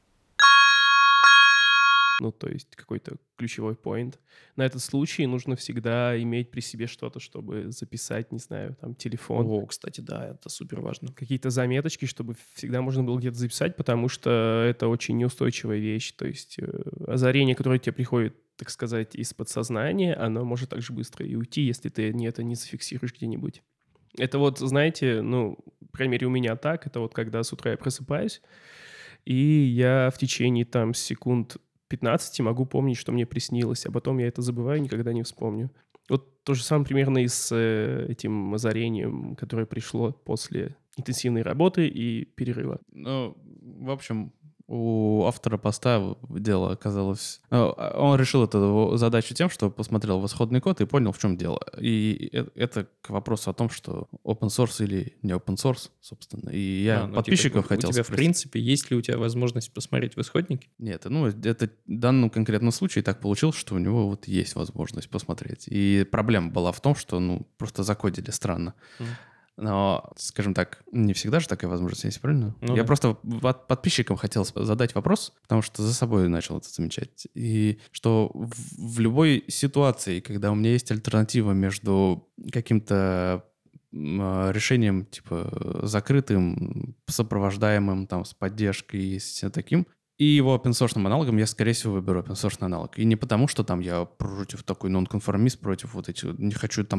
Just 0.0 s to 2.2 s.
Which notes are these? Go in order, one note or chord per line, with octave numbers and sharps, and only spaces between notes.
C#6 F6 G#6
C#6 F6 G#6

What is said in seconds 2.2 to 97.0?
Ну, то есть какой-то ключевой point. На этот случай нужно всегда иметь при себе что-то, чтобы записать, не знаю, там, телефон. О, кстати, да, это супер важно. Какие-то заметочки, чтобы всегда можно было где-то записать, потому что это очень неустойчивая вещь. То есть э, озарение, которое тебе приходит так сказать, из подсознания, оно может так же быстро и уйти, если ты это не зафиксируешь где-нибудь. Это вот, знаете, ну, по крайней мере, у меня так, это вот когда с утра я просыпаюсь, и я в течение там секунд 15 могу помнить, что мне приснилось, а потом я это забываю, никогда не вспомню. Вот то же самое примерно и с э, этим озарением, которое пришло после интенсивной работы и перерыва. Ну, в общем, у автора поста дело оказалось... Э, он решил эту задачу тем, что посмотрел исходный код и понял, в чем дело. И э, это к вопросу о том, что open source или не open source, собственно. И я а, ну, подписчиков типа, хотел У тебя, спросить. в принципе, есть ли у тебя возможность посмотреть в исходнике? Нет, ну, это в данном конкретном случае так получилось, что у него вот есть возможность посмотреть. И проблема была в том, что, ну, просто закодили странно. Mm. Но, скажем так, не всегда же такая возможность есть, правильно? Ну, Я да. просто подписчикам хотел задать вопрос, потому что за собой начал это замечать. И что в, в любой ситуации, когда у меня есть альтернатива между каким-то решением, типа, закрытым, сопровождаемым, там, с поддержкой и с таким, и его open аналогом я, скорее всего, выберу open аналог. И не потому, что там я против такой нонконформист, против вот этих, не хочу там